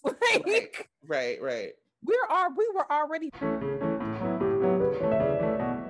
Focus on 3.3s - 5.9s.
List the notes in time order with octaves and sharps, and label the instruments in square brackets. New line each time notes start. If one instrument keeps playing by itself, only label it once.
[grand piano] E3 A3 C#4
C#3
E3 A3 C#4
A2
F#3 B3 E4
[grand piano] A2 [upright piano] G4
[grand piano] F#3 B3 E4
[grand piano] C#3 [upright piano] B4
[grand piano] E3 [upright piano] C#5
[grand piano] A3
[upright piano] E5
[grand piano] C#3 [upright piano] D5
[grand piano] E3 A3
B2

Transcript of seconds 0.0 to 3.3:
like, right, right, right. We're all we were already